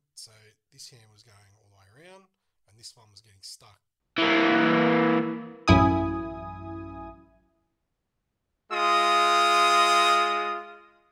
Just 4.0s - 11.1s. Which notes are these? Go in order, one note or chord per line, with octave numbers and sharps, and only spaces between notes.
E3 A#3
A1 F#2 E4 G#5 D#6
G#3 F4 D#6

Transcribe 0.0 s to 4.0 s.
So this hand was going all the way around and this one was getting stuck